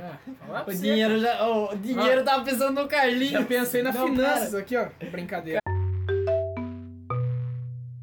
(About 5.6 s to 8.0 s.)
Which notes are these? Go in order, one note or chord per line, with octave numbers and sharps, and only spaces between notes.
F#2
G4
E5
B3
B2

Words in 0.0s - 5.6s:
É, O dinheiro já. O dinheiro tava pensando no Carlinhos. Já pensei na Não, finanças cara. aqui, ó. Brincadeira.